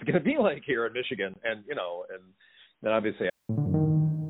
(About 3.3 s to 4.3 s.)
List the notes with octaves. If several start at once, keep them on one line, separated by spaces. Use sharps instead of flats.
A2
D3
F#2
D#3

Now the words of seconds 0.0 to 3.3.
going to be like here in Michigan, and you know, and and obviously